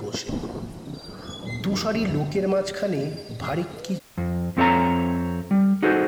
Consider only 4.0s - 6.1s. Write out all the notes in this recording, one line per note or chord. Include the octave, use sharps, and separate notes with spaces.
F2
F2 C4 A4 C#5 E5 A#5
G3
D#4 F#4 G#4 A4 C5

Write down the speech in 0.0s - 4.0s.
বসে। দুসারি লোকের মাঝখানে ভারিক্কি